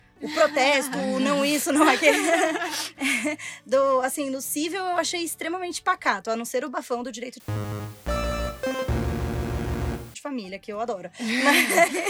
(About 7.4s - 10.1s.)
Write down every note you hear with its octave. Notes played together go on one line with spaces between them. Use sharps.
G#2
A#1 D5 E6
C4 C5
A1 D2 A#2